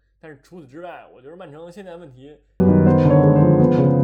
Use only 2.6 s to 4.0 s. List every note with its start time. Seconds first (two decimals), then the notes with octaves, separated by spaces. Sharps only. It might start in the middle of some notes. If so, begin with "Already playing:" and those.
Already playing: F#2 G3 B3 B4
2.68 D#3
2.86 B3 C5
3.05 D3
3.10 C#5
3.23 G#3
3.36 C5
3.42 F3
3.60 B3
3.78 C#3